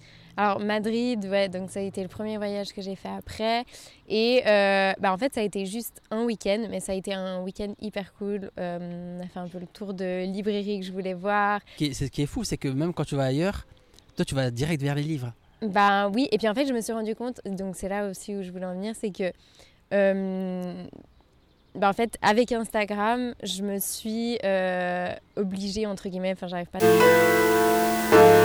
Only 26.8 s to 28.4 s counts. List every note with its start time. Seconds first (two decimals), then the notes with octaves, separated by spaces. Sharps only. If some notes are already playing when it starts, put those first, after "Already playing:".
Already playing: A2 F3 A4
27.00 B4
28.12 G#2 F3 A4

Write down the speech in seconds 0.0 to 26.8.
Alors Madrid, ouais, donc ça a été le premier voyage que j'ai fait après. Et euh, bah, en fait, ça a été juste un week-end, mais ça a été un week-end hyper cool. Euh, on a fait un peu le tour de librairie que je voulais voir. Ce qui est fou, c'est que même quand tu vas ailleurs, toi tu vas direct vers les livres. Bah oui, et puis en fait, je me suis rendu compte, donc c'est là aussi où je voulais en venir, c'est que. Euh, bah en fait, avec Instagram, je me suis euh, obligée, entre guillemets, enfin, j'arrive pas